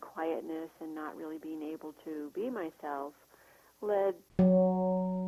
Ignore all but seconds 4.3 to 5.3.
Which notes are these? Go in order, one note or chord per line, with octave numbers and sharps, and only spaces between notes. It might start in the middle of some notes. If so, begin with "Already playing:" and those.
F#3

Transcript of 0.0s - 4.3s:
quietness and not really being able to be myself led